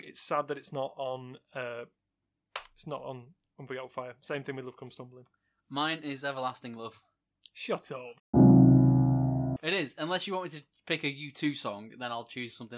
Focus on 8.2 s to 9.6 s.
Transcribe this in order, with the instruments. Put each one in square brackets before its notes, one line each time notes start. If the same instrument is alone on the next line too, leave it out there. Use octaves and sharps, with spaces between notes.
[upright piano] C#2 C3 D#3 F#3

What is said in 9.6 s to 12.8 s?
It is, unless you want me to pick a U2 song, then I'll choose something